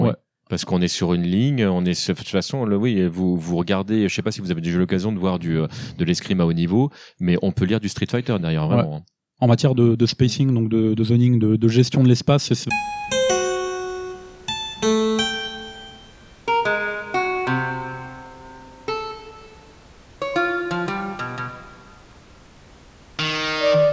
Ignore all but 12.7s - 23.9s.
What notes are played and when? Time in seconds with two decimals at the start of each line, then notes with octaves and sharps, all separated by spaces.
12.71 G#5
13.12 C5
13.30 F#4
14.48 A5
14.83 A3
15.19 G5
16.48 A#4
16.65 G#3
17.14 F#4
17.47 C3
18.88 A4
20.22 C#5
20.36 F4
20.71 F3
20.88 G3
21.19 B2
21.38 B2
23.19 D#3
23.60 D5